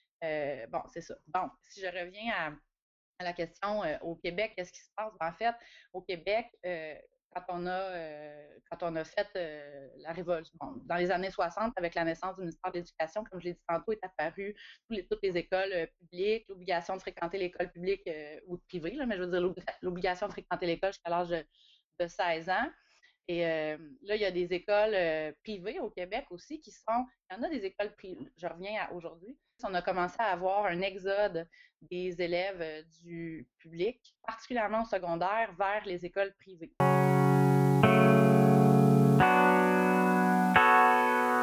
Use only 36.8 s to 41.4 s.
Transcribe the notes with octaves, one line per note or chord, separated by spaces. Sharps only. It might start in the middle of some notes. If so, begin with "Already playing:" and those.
Already playing: C#3 F#3 C#4
C#3 F#3 A3
F#3 B3 D4 F#4
B3 F#4 A4 C#5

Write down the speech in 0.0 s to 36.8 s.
euh, bon, c'est ça. Bon, si je reviens à, à la question euh, au Québec, qu'est-ce qui se passe? Ben, en fait, au Québec, euh, quand on a euh, quand on a fait euh, la révolution dans les années 60 avec la naissance du ministère de l'Éducation, comme je l'ai dit tantôt, est apparu toutes les écoles euh, publiques, l'obligation de fréquenter l'école publique ou privée, là, mais je veux dire l'obligation de fréquenter l'école jusqu'à l'âge de, de, 16 ans. Et là, il y a des écoles privées au Québec aussi qui sont. Il y en a des écoles privées. Je reviens à aujourd'hui. On a commencé à avoir un exode des élèves euh, du public, particulièrement au secondaire, vers les écoles privées.